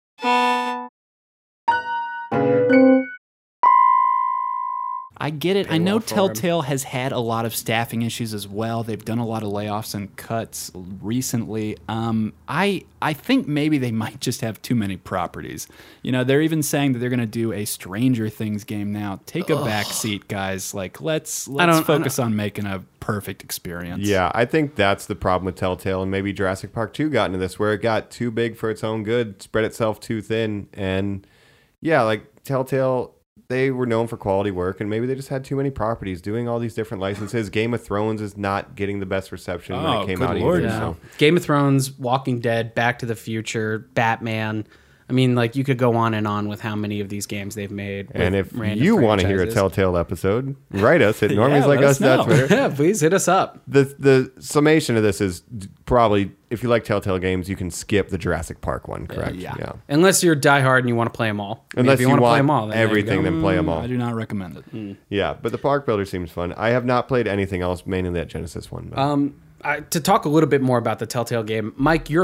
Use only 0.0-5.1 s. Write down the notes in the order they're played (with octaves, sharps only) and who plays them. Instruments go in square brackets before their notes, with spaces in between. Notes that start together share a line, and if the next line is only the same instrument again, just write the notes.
[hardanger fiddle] B3 A5
[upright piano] A#5 F#6
[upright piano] A#2 C#3 [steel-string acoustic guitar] D4 B4
[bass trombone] C4 [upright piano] F#6 C#7
[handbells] B5 C6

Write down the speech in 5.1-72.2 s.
I get it. I know well for 'em. Telltale has had a lot of staffing issues as well. They've done a lot of layoffs and cuts recently. Um, I I think maybe they might just have too many properties. You know, they're even saying that they're going to do a Stranger Things game now. Take a back seat, guys. Like let's let's don't- I focus on making a perfect experience. Yeah, I think that's the problem with Telltale, and maybe Jurassic Park 2 got into this, where it got too big for its own good, spread itself too thin, and yeah, like Telltale, they were known for quality work, and maybe they just had too many properties, doing all these different licenses. Game of Thrones is not getting the best reception when Oh, it came good out lord, either. no. So. Game of Thrones, Walking Dead, Back to the Future, Batman. I mean, like you could go on and on with how many of these games they've made. And if random you want to hear a. Telltale episode, write us at Yeah, normies like us us dot. Twitter. yeah, please hit us up. the the summation of this is probably if you like Telltale games, you can skip the Jurassic Park one, correct? yeah. Unless you're diehard and you want to play them all. I mean, Unless if you, you, want to play them all, then everything, then play them all. I do not recommend it. Yeah, but the Park Builder seems fun. I have not played anything else, mainly that Genesis one. but- Um, I, to talk a little bit more about the Telltale game, Mike, you're